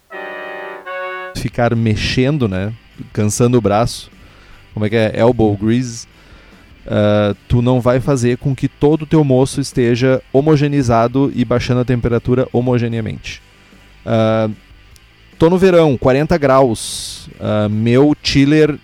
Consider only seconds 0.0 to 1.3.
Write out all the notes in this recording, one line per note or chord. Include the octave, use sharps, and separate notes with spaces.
G2 D#3 F#3 G3 D4 D#5
F#3 F#4 C#5